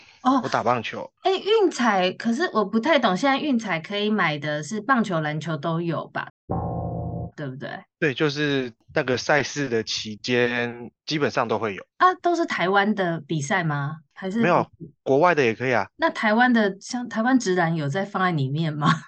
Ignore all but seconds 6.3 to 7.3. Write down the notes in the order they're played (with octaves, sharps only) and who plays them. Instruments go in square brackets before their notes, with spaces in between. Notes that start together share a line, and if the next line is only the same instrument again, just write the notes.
[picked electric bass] F1 A#1 E2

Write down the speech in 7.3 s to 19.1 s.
对不对？对，就是那个赛事的期间，基本上都会有啊。都是台湾的比赛吗？还是没有国外的也可以啊？那台湾的像台湾直男有在放在里面吗？